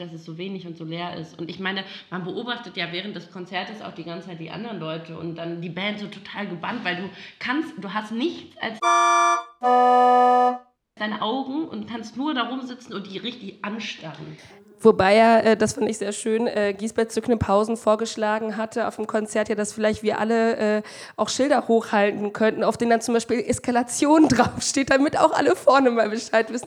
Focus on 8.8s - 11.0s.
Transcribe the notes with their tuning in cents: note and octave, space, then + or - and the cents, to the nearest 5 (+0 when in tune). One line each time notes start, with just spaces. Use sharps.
F4 -20 A#4 +20 D6 +0
B3 +10 D5 -10